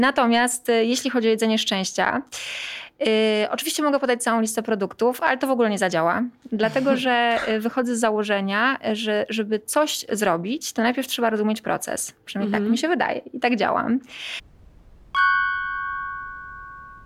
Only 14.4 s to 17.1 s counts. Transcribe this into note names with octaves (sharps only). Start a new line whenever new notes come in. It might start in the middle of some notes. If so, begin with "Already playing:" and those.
C#6 F#6 G6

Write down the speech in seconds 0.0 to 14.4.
Natomiast y, jeśli chodzi o jedzenie szczęścia, Yy, oczywiście mogę podać całą listę produktów, ale to w ogóle nie zadziała, dlatego że y, wychodzę z założenia, że żeby coś zrobić, to najpierw trzeba rozumieć proces. Przynajmniej tak mi się wydaje i tak działam.